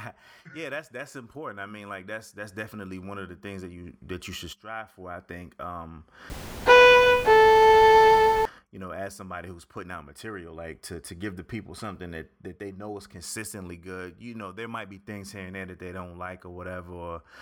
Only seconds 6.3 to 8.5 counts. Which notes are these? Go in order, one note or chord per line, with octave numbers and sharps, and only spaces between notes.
B4
A4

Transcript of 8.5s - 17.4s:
you know, as somebody who's putting out material, like to to give the people something that that they know is consistently good. You know, there might be things here and there that they don't like or whatever, or